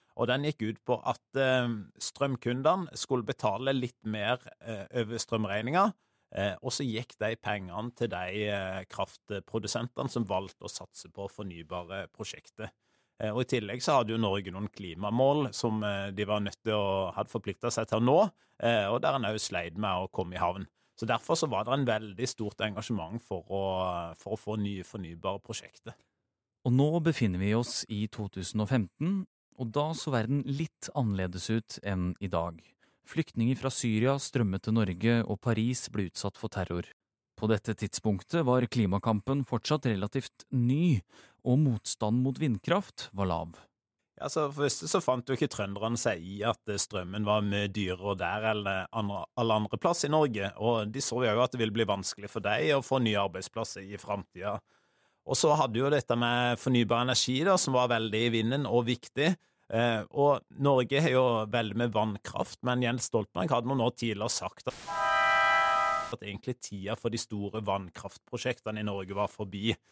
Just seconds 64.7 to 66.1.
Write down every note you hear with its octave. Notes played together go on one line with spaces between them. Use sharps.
D#5 E5 G5 G#5 B5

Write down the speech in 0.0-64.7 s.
Og den gikk ut på at eh, strømkundene skulle betale litt mer over strømregninga, og så gikk de pengene til de kraftprodusentene som valgte å satse på fornybare prosjekter. Eh, og I tillegg så hadde jo Norge noen klimamål som eh, de var nødt til å hadde forplikta seg til å nå, eh, og der en òg sleit med å komme i havn. Så Derfor så var det en veldig stort engasjement for å, for å få nye fornybare prosjekter. Og nå befinner vi oss i 2015, og da så verden litt annerledes ut enn i dag. Flyktninger fra Syria strømmet til Norge, og Paris ble utsatt for terror. På dette tidspunktet var klimakampen fortsatt relativt ny, og motstanden mot vindkraft var lav. Ja, så For først så fant jo ikke trønderne seg i at strømmen var mye dyrere der eller andre, alle andre plass i Norge, og de så jo at det ville bli vanskelig for dem å få nye arbeidsplasser i framtida. Og så hadde jo dette med fornybar energi, da, som var veldig i vinden og viktig. Eh, og Norge har jo veldig med vannkraft, men Jens Stoltenberg hadde nå tidligere sagt